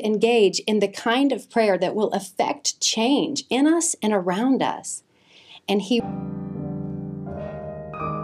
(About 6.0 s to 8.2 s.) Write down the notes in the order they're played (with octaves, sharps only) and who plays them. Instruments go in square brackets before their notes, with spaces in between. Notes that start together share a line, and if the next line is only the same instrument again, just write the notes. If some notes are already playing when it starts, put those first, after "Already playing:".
Already playing: [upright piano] F2 D3 G3 B3 G5
F2 D3 G3 B3
D#2 D#3 G#3 F5
D#5
F5
D#5
D#6
D#3 G#3 D6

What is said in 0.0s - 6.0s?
engage in the kind of prayer that will affect change in us and around us. And He